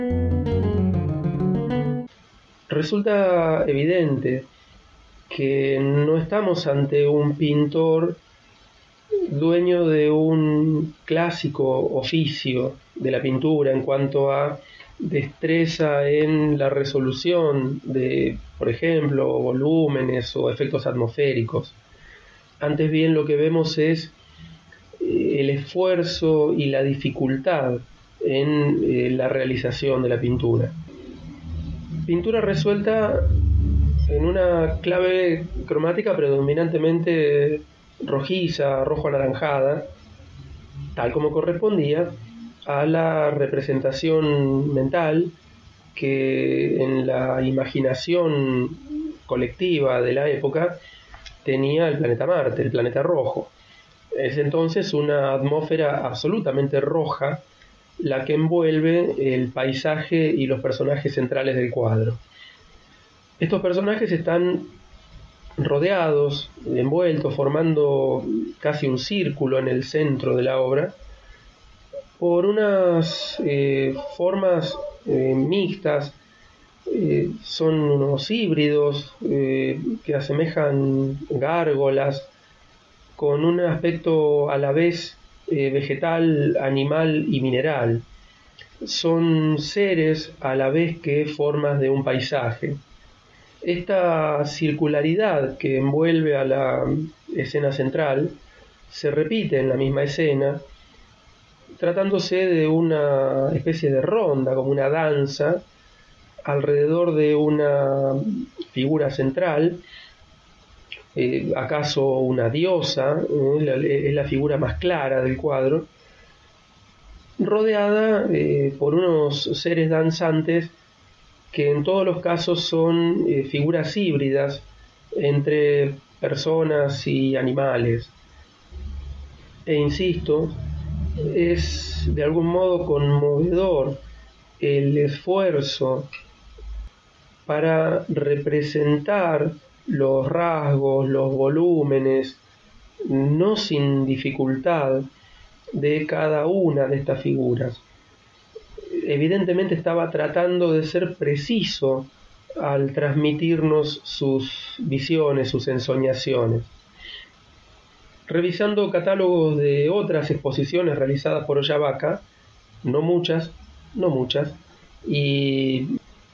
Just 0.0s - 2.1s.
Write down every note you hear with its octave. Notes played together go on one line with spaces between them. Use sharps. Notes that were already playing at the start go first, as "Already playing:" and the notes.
Already playing: B3
F2
D3 B3
A#3
F#2
G#3
F#2 F#3
D3 F3
D#3
D3
F3
D3
F#3
D3 A#3
D3 B3
B3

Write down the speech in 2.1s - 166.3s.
Resulta evidente que no estamos ante un pintor dueño de un clásico oficio de la pintura en cuanto a destreza en la resolución de, por ejemplo, volúmenes o efectos atmosféricos. Antes bien lo que vemos es el esfuerzo y la dificultad en eh, la realización de la pintura. Pintura resuelta en una clave cromática predominantemente rojiza, rojo anaranjada, tal como correspondía a la representación mental que en la imaginación colectiva de la época tenía el planeta Marte, el planeta rojo. Es entonces una atmósfera absolutamente roja la que envuelve el paisaje y los personajes centrales del cuadro. Estos personajes están rodeados, envueltos, formando casi un círculo en el centro de la obra, por unas eh, formas eh, mixtas, eh, son unos híbridos que asemejan gárgolas, con un aspecto a la vez vegetal, animal y mineral. Son seres a la vez que formas de un paisaje. Esta circularidad que envuelve a la escena central se repite en la misma escena, tratándose de una especie de ronda, como una danza, alrededor de una figura central, eh, acaso una diosa, eh, es la figura más clara del cuadro, rodeada eh, por unos seres danzantes que en todos los casos son figuras híbridas entre personas y animales. E insisto, es de algún modo conmovedor el esfuerzo para representar los rasgos, los volúmenes, no sin dificultad, de cada una de estas figuras evidentemente estaba tratando de ser preciso al transmitirnos sus visiones, sus ensoñaciones. Revisando catálogos de otras exposiciones realizadas por Ollavaca, no muchas, no muchas, y